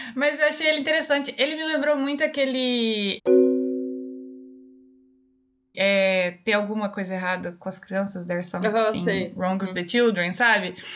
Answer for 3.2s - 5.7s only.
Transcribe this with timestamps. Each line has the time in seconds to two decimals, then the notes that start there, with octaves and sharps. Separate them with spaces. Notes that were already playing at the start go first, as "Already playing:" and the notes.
3.26 C4 F#4 B4 C#5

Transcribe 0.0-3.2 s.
Mas eu achei ele interessante. Ele me lembrou muito aquele.